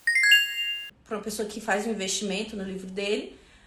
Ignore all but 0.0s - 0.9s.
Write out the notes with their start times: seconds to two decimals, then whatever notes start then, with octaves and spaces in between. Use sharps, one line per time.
0.07 A#6
0.15 C7
0.23 G#6
0.31 F7